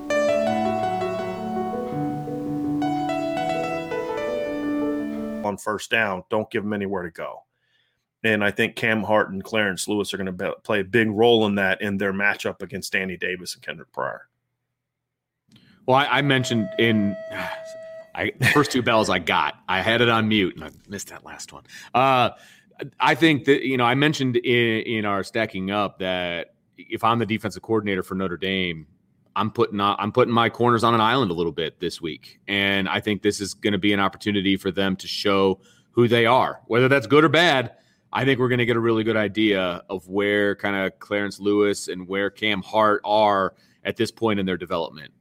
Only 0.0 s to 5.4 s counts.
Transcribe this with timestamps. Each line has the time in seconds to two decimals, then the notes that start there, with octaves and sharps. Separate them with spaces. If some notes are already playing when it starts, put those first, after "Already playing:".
Already playing: D4 F#4
0.10 A3 D5
0.28 A3 E5
0.47 A2 F#5
0.65 F#4 E5
0.83 F#3 F#5
1.01 F#4 E5
1.19 F#3 F#5
1.37 A3
1.56 F#4
1.73 B3
1.92 D3
2.09 D3
2.27 B3
2.46 D3
2.64 D3
2.82 E4 F#5
3.01 E4
3.09 E5
3.19 E4
3.36 E3 F#5
3.49 E5
3.54 B3
3.64 E5
3.72 E4
3.91 A4 B4
4.09 A4
4.17 D5
4.28 B3
4.45 D4
4.63 D4
4.81 A4
5.00 A3
5.17 A3